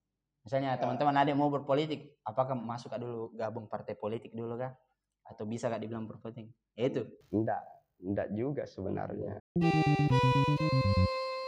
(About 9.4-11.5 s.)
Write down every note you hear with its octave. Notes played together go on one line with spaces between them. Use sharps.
F3
E3 G4
D#3
D3
D3
C3 B4
C3
C#3
D3
D#3 C5
C3
G2
F#2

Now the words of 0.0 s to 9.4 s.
misalnya Ya. teman-teman ada yang mau berpolitik apakah masuk kah dulu gabung partai politik dulu kah atau bisa kah dibilang berpolitik ya itu Enggak, enggak juga sebenarnya.